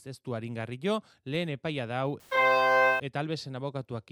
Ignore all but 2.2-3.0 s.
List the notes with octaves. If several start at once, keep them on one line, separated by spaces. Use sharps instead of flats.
C3 C5